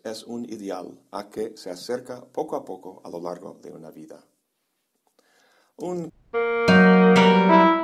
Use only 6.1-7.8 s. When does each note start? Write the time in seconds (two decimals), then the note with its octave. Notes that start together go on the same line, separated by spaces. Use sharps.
6.34 A#3
6.68 F#3 D#4
7.16 G3 B3 A#4
7.49 E4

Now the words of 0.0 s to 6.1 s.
es un ideal a que se acerca poco a poco a lo largo de una vida. Un